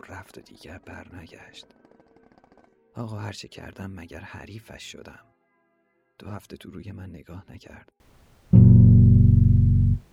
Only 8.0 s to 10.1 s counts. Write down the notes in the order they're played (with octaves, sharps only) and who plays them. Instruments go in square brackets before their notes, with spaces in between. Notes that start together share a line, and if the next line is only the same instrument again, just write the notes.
[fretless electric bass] F#1 A#2 F#3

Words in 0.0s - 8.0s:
رفت و دیگر برنگشت. آقا هرچه کردم مگر حریفش شدم. دو هفته تو روی من نگاه نکرد.